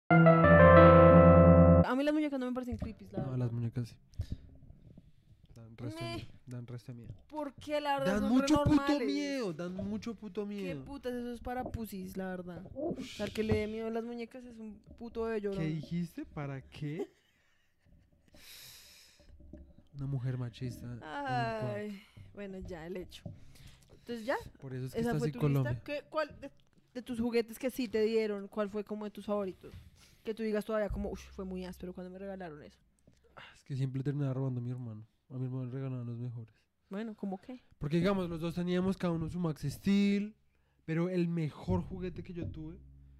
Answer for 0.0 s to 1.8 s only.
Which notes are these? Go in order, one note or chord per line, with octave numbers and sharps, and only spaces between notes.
E3 F5
E5
F2 D5
C5
E3 E5
F2
F2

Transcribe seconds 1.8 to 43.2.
A mí las muñecas no me parecen creepy, la no, verdad. las muñecas sí. Dan resto, de Meh. miedo, dan resto de miedo. Porque la verdad Dan mucho puto miedo, dan mucho puto Qué miedo. putas, eso es para pusis, la verdad. O sea, el que le dé miedo a las muñecas es un puto de llorón. ¿Qué dijiste? ¿Para qué? Una mujer machista. Ay, bueno, ya, el hecho. Entonces ya, Por eso es que esa está fue así tu Colombia. lista. ¿Qué- ¿Cuál de, de tus juguetes que sí te dieron, cuál fue como de tus favoritos? Que tú digas todavía como, uff, fue muy áspero cuando me regalaron eso. Es que siempre terminaba robando a mi hermano. A mi hermano le regalaban los mejores. Bueno, ¿cómo qué? Porque digamos, los dos teníamos cada uno su Max Steel. Pero el mejor juguete que yo tuve